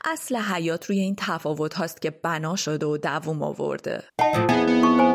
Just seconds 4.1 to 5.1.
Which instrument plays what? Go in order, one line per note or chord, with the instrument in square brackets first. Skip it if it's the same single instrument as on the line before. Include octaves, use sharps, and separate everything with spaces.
[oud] D#4 [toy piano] F#5 A5
[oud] A2 F3 F#3
[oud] F2 E4 G#4 [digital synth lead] B3
[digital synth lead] B3
[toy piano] D#4 C#6
C5 G#5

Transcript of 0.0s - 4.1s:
اصل حیات روی این تفاوت هاست که بنا شده و دووم آورده.